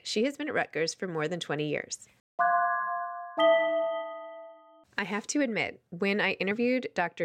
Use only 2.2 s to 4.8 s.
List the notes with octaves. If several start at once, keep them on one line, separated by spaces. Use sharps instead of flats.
F5 C6 D6 F#6 G#6
D#4 E5 A5 D#6 B6 G7